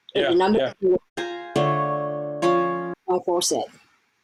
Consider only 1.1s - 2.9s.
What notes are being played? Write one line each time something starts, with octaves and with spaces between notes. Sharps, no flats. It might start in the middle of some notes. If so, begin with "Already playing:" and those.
F4 C5 G#5 A#5
D3 A3 F4 C#5
F3 C#4 F4 C#5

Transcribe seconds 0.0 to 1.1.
Yeah, the number yeah.